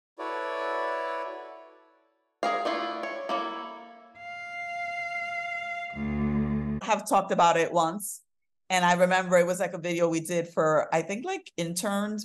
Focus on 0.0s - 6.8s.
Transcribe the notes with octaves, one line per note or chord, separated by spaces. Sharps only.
E4 F#4 A4 B4 C#5 D5
G#4 A#4 F5
A3 D4 E4 F4
C#5
A#3 E4 A4
F5
D2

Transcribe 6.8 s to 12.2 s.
have talked about it once, and I remember it was like a video we did for I think like interns